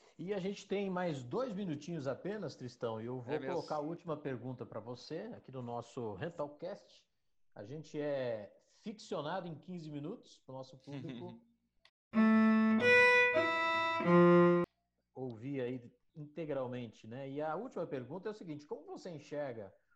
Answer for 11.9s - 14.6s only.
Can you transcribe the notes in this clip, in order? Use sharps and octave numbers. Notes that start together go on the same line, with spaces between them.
A3
B4
E4
F3